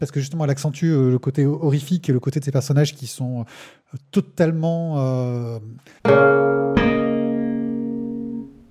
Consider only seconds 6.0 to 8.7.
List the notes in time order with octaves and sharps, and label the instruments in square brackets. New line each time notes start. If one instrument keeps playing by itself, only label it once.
[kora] C#3 A#3
[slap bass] A#3 [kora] D#5